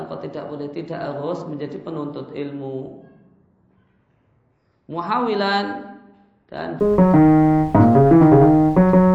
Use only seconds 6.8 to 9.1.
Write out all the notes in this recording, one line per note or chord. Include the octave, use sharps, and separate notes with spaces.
G#3
F#3
D#3
G#2
A#2
C#3
E3
D#3
C#3
D#3
F#3
F#3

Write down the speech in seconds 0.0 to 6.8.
engkau tidak boleh tidak harus menjadi penuntut ilmu. Muhawilan dan